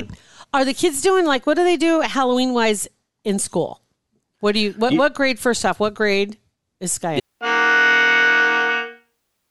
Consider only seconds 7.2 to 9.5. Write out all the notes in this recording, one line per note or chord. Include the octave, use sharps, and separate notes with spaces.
A#3 F#5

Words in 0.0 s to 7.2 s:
Hey, are the kids doing like what do they do Halloween wise in school? What do you what You- what grade first off? What grade is Sky in?